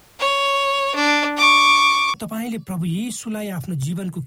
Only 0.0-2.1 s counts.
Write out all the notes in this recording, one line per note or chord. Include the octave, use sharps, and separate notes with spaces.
C#5
D4
C#6 D6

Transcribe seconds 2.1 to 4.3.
तपाईँले प्रभु येसुलाई आफ्नो जीवनको